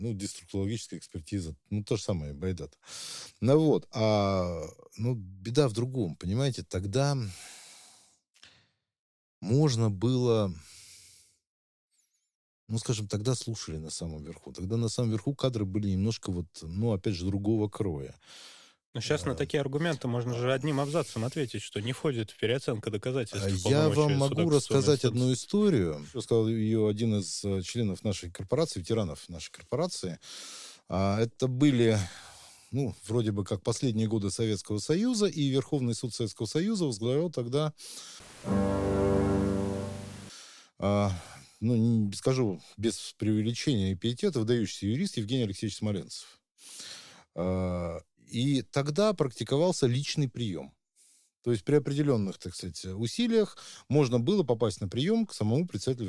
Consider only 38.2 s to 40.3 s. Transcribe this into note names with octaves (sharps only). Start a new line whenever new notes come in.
D2 G2 B2 G3